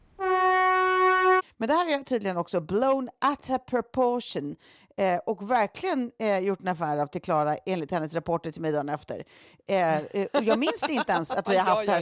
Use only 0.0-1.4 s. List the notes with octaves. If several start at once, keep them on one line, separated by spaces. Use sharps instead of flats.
F#4